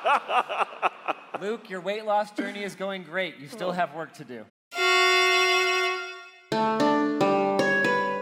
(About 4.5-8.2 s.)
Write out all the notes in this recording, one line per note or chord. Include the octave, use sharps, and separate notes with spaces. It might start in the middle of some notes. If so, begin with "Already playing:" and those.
F#4 F5
A3
D4
G3
C#5
B4